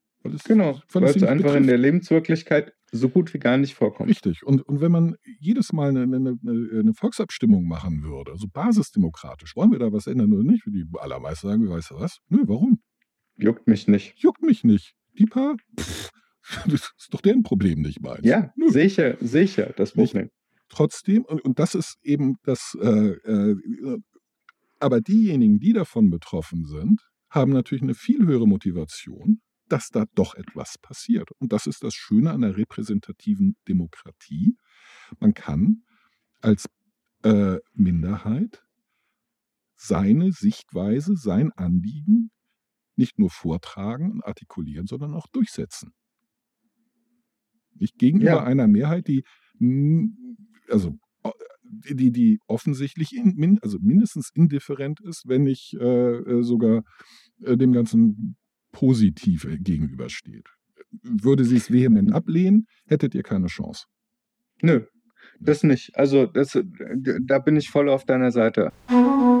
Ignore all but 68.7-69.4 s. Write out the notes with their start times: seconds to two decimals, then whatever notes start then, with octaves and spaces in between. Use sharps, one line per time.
68.89 B3
69.05 C#4
69.19 B3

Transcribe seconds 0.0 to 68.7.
Weil es, genau, weil, weil es einfach betrifft. in der Lebenswirklichkeit so gut wie gar nicht vorkommt. Richtig. Und, und wenn man jedes Mal eine, eine, eine Volksabstimmung machen würde, also basisdemokratisch, wollen wir da was ändern oder nicht? Die allermeisten sagen, weißt du was? Nö, warum? Juckt mich nicht. Juckt mich nicht. Die paar, pff, das ist doch deren Problem, nicht meins. Ja, Nö. sicher, sicher, das Problem. Trotzdem, und, und das ist eben das, äh, äh, aber diejenigen, die davon betroffen sind, haben natürlich eine viel höhere Motivation, dass da doch etwas passiert. Und das ist das Schöne an der repräsentativen Demokratie. Man kann als äh, Minderheit seine Sichtweise, sein Anliegen nicht nur vortragen und artikulieren, sondern auch durchsetzen. Nicht gegenüber ja. einer Mehrheit, die also die, die offensichtlich in, also mindestens indifferent ist, wenn nicht äh, äh, sogar äh, dem Ganzen positiv gegenübersteht. Würde sie es vehement ablehnen, hättet ihr keine Chance. Nö, das nicht. Also das, da bin ich voll auf deiner Seite.